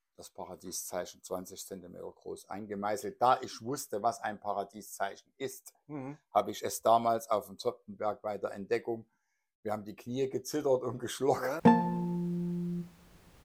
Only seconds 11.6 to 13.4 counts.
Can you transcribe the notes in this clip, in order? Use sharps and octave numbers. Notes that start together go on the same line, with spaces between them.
F3 A#3 A5